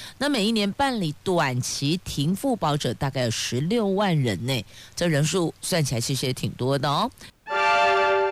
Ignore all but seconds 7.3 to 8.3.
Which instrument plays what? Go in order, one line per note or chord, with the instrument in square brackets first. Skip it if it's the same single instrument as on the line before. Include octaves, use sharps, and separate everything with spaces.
[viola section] G4 D5 F5 A5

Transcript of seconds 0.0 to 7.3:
那每一年办理短期停付保者大概有十六万人呢，这人数算起来其实也挺多的哦。